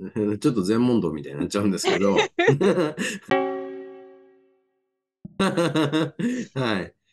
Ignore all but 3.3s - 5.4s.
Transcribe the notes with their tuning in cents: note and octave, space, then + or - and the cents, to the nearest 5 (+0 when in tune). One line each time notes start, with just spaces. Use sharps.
C#4 -35 F#4 +45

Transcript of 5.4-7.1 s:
はい。